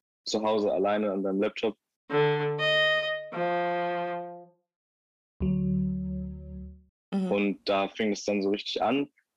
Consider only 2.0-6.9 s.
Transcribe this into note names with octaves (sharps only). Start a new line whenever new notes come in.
D3
D#5
F3
D2 F#3